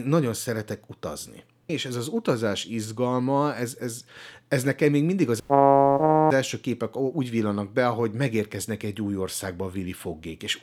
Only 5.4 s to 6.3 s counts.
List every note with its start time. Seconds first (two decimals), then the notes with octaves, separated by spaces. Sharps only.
5.50 C#3
5.99 D#3